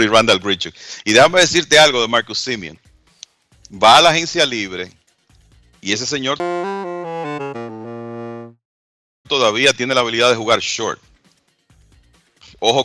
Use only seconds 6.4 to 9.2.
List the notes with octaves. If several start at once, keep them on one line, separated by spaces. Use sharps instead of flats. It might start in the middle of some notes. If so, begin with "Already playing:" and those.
Already playing: F3
G3
F3
E3
D3
C#3
A#2
A2
A#2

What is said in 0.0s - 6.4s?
y Randall Grichuk. Y déjame decirte algo de Marcus Simeon. Va a la agencia libre y ese señor